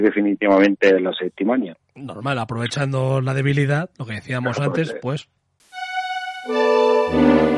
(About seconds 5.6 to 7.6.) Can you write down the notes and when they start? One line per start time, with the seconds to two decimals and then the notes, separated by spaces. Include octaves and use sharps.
5.71 F#5
6.47 B3 A4 B4 D5 A5
7.09 D#2 B3 D4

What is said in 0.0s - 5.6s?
definitivamente la Septimania. Normal, aprovechando la debilidad, lo que decíamos Claro, antes, pues,